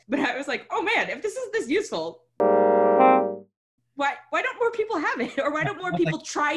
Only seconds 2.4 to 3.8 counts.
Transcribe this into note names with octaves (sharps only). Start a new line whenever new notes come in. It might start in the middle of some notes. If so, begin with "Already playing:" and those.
Already playing: G#2 G3 A#3
C4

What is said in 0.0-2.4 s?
But I was like, oh man, if this is this useful,